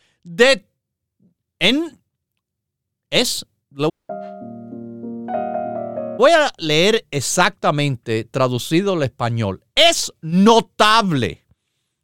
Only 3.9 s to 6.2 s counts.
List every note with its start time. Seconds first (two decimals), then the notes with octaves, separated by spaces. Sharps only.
4.09 G3 D#5 F5
4.41 A#2
4.71 A#2
5.03 A#3
5.28 F#5
5.34 G3 D#5 F5
5.54 D#5 F5
5.64 A#2
5.75 D5 E5
5.96 A#2 C#5 D#5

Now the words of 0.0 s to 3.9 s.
de en es lo